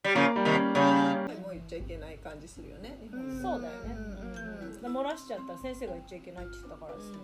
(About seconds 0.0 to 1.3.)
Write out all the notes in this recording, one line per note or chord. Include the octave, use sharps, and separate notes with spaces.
G3
C#3 F3 A#3
G3
C3 D#3
C#4
C#3 G3